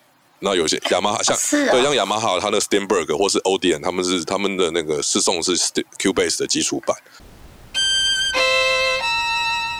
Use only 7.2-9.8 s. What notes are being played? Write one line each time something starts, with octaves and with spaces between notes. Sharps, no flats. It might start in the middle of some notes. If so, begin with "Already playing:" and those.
G6
C5 E5
A#5 E6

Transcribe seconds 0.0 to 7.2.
那有些雅马哈像、啊、对像雅马哈，它的 Steinberg 或是 Audient，他们是他们的那个是送的是 Cubase 的基础版。